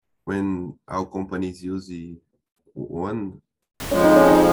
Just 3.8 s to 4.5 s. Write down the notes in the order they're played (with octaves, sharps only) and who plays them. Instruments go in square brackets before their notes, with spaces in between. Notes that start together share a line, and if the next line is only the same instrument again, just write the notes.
[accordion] F2 F3 G#3 [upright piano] C#4
[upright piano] D#4
C#4
D#4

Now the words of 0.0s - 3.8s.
when our companies use one